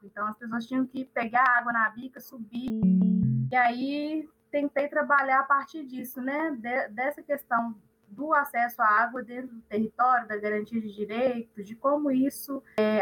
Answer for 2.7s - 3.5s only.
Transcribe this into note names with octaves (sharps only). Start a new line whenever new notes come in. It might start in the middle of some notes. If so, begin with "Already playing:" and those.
Already playing: A3
F#3
A3
C3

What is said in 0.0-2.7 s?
Então as pessoas tinham que pegar água na bica, subir.